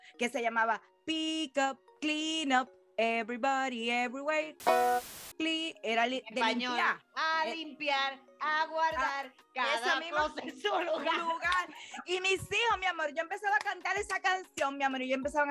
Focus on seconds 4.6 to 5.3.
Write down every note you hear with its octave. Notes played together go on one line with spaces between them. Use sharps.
B3 F#4 B4 E5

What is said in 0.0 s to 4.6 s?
que se llamaba Pick Up, Clean Up, Everybody, Everywhere,